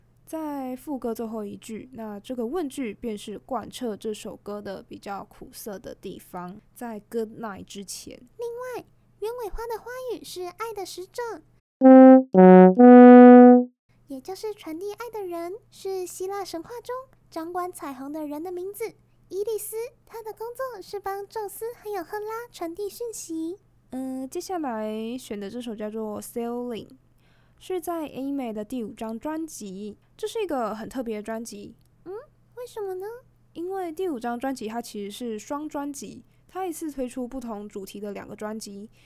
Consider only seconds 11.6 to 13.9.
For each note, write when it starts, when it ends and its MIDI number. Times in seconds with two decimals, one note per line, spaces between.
11.83 12.15 60
12.35 12.67 54
12.79 13.59 59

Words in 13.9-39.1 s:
也就是传递爱的人，是希腊神话中。掌管彩虹的人的名字伊利斯，她的工作是帮宙斯还有赫拉传递讯息。嗯，接下来选的这首叫做《Sailing》，是在 A 美的第五张专辑。这是一个很特别的专辑。嗯，为什么呢？因为第五张专辑它其实是双专辑，它一次推出不同主题的两个专辑，